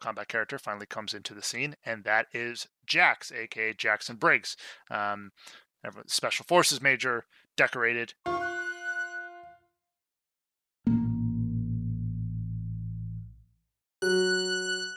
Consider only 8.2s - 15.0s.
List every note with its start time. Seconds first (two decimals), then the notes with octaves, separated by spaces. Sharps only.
8.26 F4 C#6
8.41 F#6
10.87 A1 A#2 A#3
14.02 F#3 F#6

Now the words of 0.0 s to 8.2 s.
Kombat character finally comes into the scene, and that is Jax, aka Jackson Briggs. Um, special forces major, decorated,